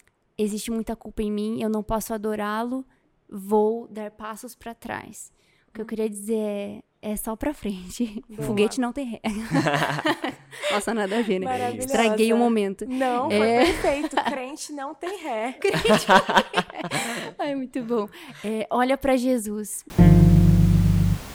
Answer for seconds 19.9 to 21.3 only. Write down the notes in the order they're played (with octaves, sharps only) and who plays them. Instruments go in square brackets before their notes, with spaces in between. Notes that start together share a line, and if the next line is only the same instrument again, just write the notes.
[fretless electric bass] G1 D#3 F3